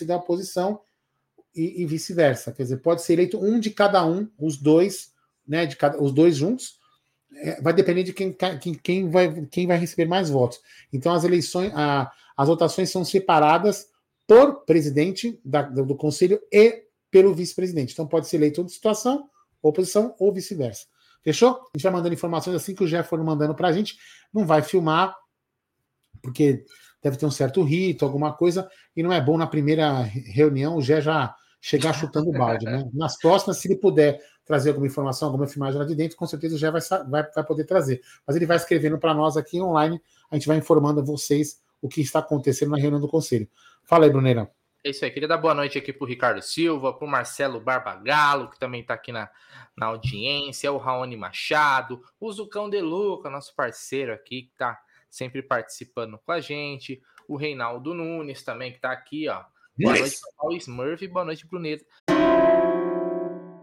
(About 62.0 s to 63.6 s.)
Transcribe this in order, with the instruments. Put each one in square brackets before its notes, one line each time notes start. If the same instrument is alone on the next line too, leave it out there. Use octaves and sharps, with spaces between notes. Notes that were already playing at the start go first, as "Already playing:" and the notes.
[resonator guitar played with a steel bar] F3 F#3 C#4 D#4 E4